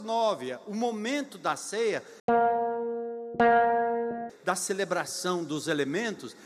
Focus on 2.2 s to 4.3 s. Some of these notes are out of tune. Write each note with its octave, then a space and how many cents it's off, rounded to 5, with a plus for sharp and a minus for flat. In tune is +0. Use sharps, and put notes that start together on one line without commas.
A#3 +5
A#3 +5